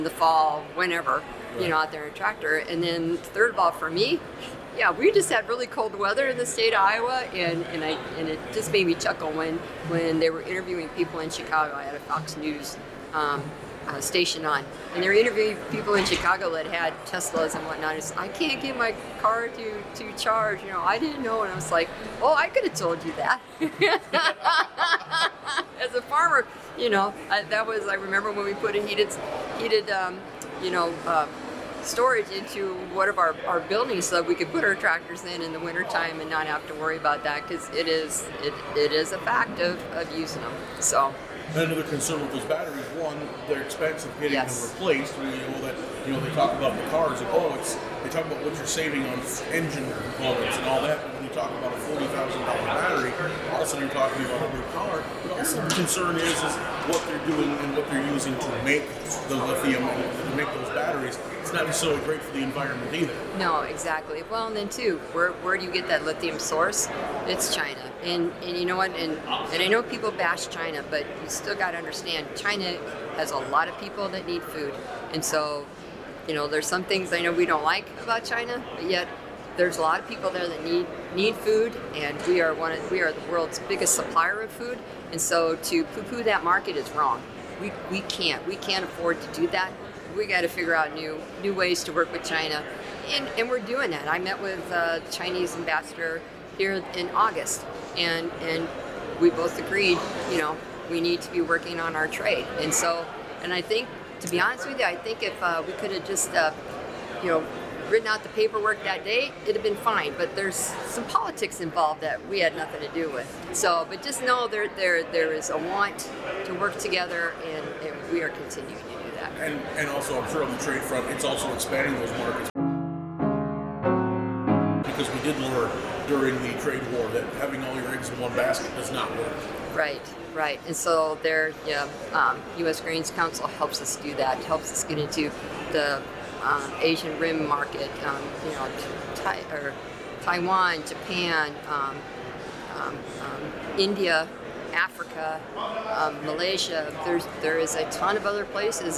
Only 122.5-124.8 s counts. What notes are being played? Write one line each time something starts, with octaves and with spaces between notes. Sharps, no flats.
F#2 C#3 E3
D#2 C#3 G#3
A2 F#3 C4 F#4
G#2 E3 G#3 C#4 E4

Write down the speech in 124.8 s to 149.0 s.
because we did learn during the trade war that having all your eggs in one basket does not work. Right, right. And so there, yeah, um, U.S. Grains Council helps us do that. Helps us get into the um, Asian Rim market. Um, you know, tai- or Taiwan, Japan, um, um, um, India. Africa, um, Malaysia. There's there is a ton of other places